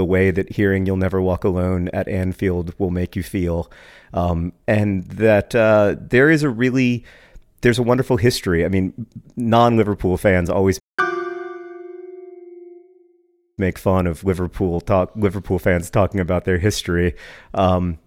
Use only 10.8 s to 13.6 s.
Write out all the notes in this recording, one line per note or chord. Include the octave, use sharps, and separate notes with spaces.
F4 F#4 D6 F#6 G6